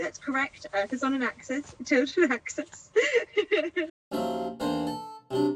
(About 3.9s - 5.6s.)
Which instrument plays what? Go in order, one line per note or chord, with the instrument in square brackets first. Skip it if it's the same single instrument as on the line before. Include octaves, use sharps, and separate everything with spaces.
[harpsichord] D#2 C#3 F3 F#3 E5 F5
E2 D#3 E3 A#3 D4 C5
A4
C3 F#3 D4